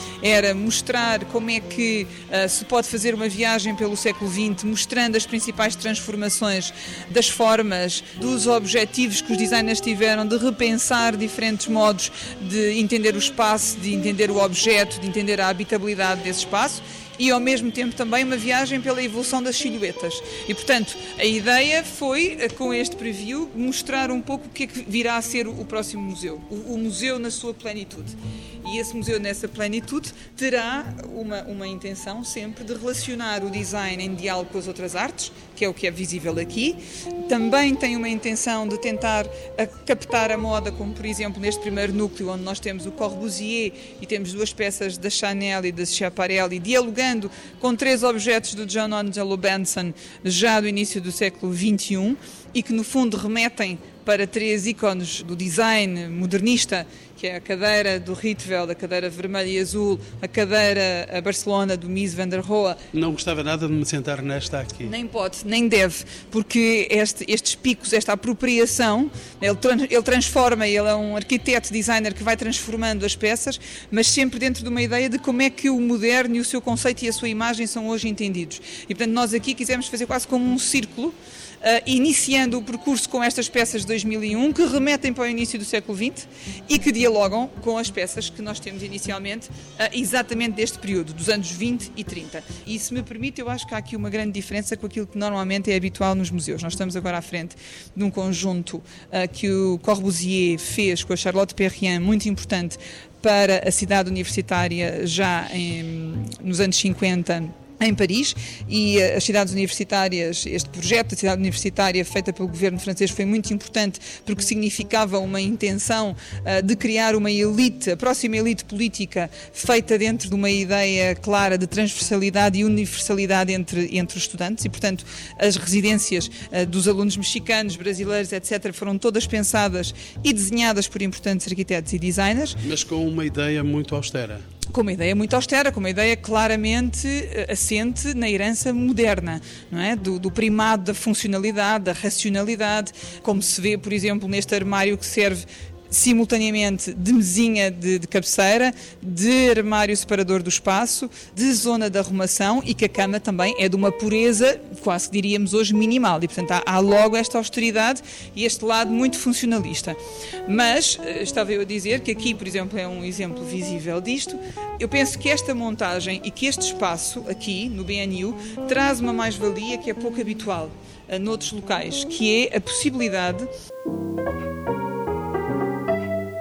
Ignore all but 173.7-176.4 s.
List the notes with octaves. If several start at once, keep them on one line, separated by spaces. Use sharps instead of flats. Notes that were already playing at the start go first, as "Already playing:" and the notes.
Already playing: C5
G2 E3 A#3 E4
C5
E2 C#5
C3 G3 C#4 A#4
E2 G#4
G4
C3 G3 C#4
G4
G2 E5